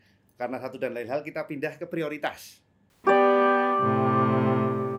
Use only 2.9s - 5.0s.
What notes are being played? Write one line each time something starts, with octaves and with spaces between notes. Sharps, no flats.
B3 G4 D5
A2 C3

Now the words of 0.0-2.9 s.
karena satu dan lain hal kita pindah ke prioritas